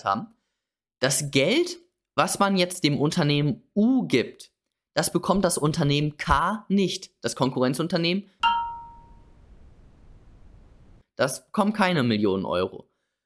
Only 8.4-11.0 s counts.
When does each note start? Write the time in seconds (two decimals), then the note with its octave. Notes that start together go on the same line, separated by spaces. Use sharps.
8.43 A#5 E6 F6 F7 G7